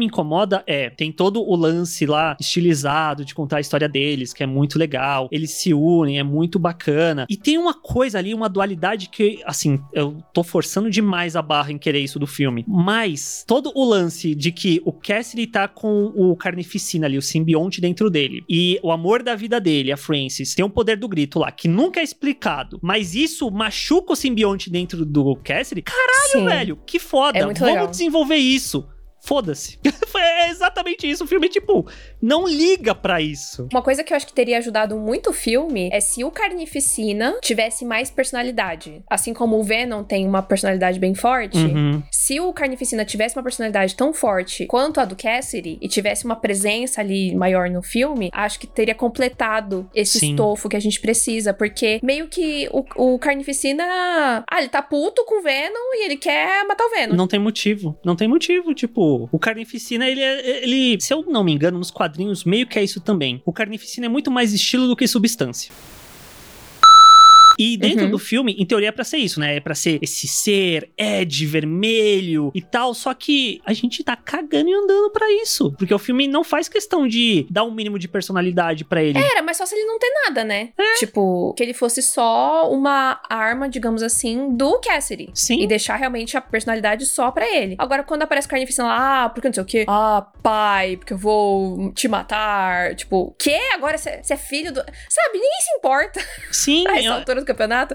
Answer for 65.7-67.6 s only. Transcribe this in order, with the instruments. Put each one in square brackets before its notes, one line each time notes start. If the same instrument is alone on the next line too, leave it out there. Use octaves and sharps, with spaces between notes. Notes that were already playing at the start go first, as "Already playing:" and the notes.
[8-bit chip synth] E6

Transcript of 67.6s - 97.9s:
E dentro Uhum. do filme, em teoria, é pra ser isso, né? É pra ser esse ser, Ed, vermelho e tal. Só que a gente tá cagando e andando pra isso. Porque o filme não faz questão de dar um mínimo de personalidade pra ele. Era, mas só se ele não tem nada, né? Tipo, que ele fosse só uma arma, digamos assim, do Cassidy. Sim. E deixar realmente a personalidade só pra ele. Agora, quando aparece o Carnificina lá, ah, porque não sei o quê. Ah, pai, porque eu vou te matar. Tipo, que? Agora você é filho do. Sabe? Ninguém se importa Sim, a essa é- altura do campeonato.